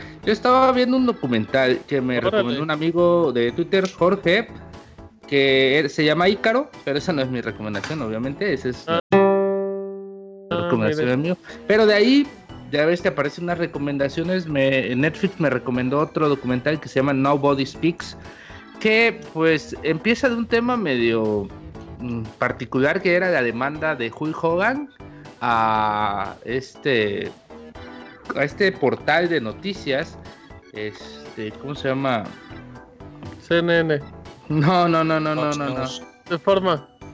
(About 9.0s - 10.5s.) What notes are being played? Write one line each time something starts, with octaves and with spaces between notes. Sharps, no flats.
G3